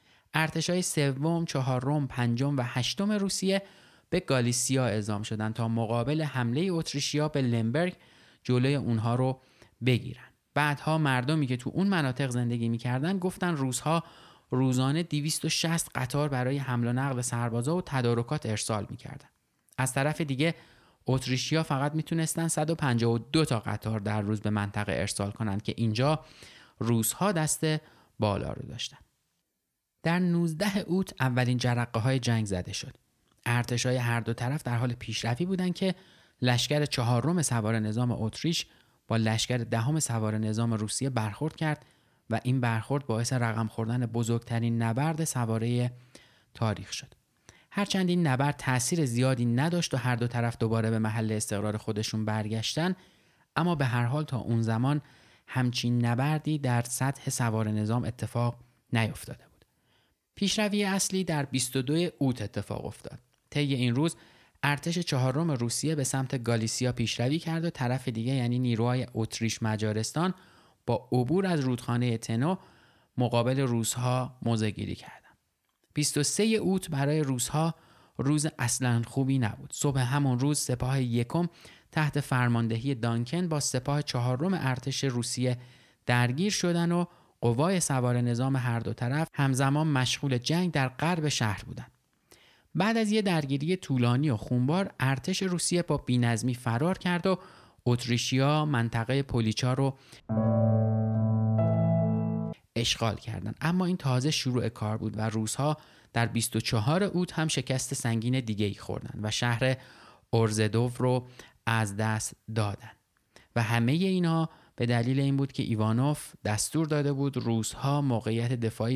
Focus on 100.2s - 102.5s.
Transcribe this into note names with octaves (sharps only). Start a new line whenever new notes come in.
A2
C#5
D5
A3
A2
E3 E5
A3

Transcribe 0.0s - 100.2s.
ارتشای سوم، چهارم، پنجم و هشتم روسیه به گالیسیا اعزام شدند تا مقابل حمله اتریشیا به لمبرگ جلوی اونها رو بگیرن. بعدها مردمی که تو اون مناطق زندگی می‌کردن گفتن روزها روزانه 260 قطار برای حمل و نقل سربازا و تدارکات ارسال می‌کردن. از طرف دیگه اتریشیا فقط می‌تونستن 152 تا قطار در روز به منطقه ارسال کنند که اینجا روزها دست بالا رو داشتن. در 19 اوت اولین جرقه های جنگ زده شد. ارتش های هر دو طرف در حال پیشروی بودند که لشکر چهارم سوار نظام اتریش با لشکر دهم سوار نظام روسیه برخورد کرد و این برخورد باعث رقم خوردن بزرگترین نبرد سواره تاریخ شد. هرچند این نبرد تاثیر زیادی نداشت و هر دو طرف دوباره به محل استقرار خودشون برگشتن اما به هر حال تا اون زمان همچین نبردی در سطح سوار نظام اتفاق نیفتاده بود. پیشروی اصلی در 22 اوت اتفاق افتاد. طی این روز ارتش چهارم روسیه به سمت گالیسیا پیشروی کرد و طرف دیگه یعنی نیروهای اتریش مجارستان با عبور از رودخانه تنو مقابل روزها موضع گیری کردند 23 اوت برای روزها روز اصلا خوبی نبود صبح همون روز سپاه یکم تحت فرماندهی دانکن با سپاه چهارم ارتش روسیه درگیر شدن و قوای سوار نظام هر دو طرف همزمان مشغول جنگ در غرب شهر بودند. بعد از یه درگیری طولانی و خونبار ارتش روسیه با بینظمی فرار کرد و اتریشیا منطقه پولیچا رو